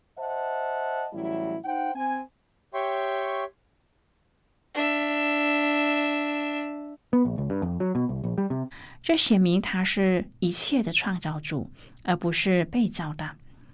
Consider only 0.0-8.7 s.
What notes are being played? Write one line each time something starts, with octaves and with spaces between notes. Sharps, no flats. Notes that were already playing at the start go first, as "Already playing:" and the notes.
C5 D#5 E5 F#5 A5
A1 F#3 G3 E4
D#4 C5 F#5 G5
C4 G#5
G4 C#5 E5 G5 C6 C#6
D4 E5
B3
A#1
C#2
G2
F2
F#3
B2
C2
A#1
G3
C3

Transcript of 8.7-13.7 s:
这显明他是一切的创造主，而不是被造的。